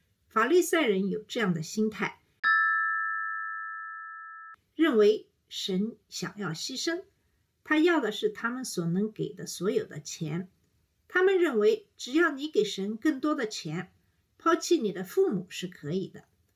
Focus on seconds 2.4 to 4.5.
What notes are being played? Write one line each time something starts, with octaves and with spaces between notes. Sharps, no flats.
E6 G#6 A6